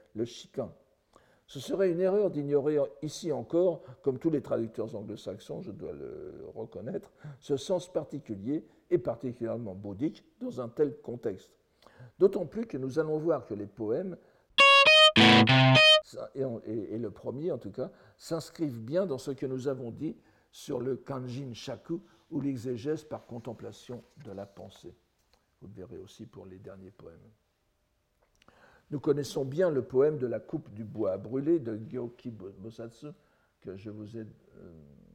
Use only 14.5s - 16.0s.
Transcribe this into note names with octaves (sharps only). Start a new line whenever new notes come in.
C#5
D#5
A2 B3
C3
D#5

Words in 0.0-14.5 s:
le Shikan. Ce serait une erreur d'ignorer ici encore, comme tous les traducteurs anglo-saxons, je dois le reconnaître, ce sens particulier et particulièrement bouddhique dans un tel contexte. D'autant plus que nous allons voir que les poèmes,